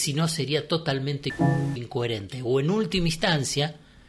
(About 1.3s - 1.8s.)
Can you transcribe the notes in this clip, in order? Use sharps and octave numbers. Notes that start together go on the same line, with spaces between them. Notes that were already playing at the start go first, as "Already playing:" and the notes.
Already playing: A6
C#3 E3